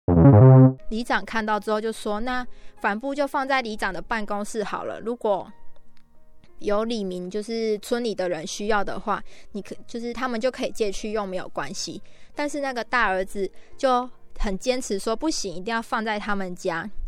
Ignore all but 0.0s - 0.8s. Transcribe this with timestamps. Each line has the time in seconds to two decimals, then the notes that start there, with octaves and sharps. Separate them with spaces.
0.08 F2
0.16 E2
0.24 C#3
0.33 G#2
0.41 C3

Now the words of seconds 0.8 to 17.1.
里长看到之后就说：“那帆布就放在里长的办公室好了。如果有李明就是村里的人需要的话，你可就是他们就可以借去用，没有关系。但是那个大儿子就。”很坚持说不行，一定要放在他们家，